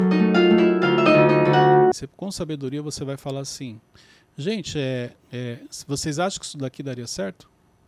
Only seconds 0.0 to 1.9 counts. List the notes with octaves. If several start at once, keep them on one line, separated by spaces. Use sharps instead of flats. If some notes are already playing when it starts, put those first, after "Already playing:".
Already playing: F#2 A4
D#4 D#5
A3
F4 F5
A3
E4 E5
D2 F4 F5
E5
D#4 D#5
D2
D#4 D#5
D2
F#4 F#5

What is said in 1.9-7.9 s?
Você, com sabedoria você vai falar assim: gente, é, é, vocês acham que isso daqui daria certo?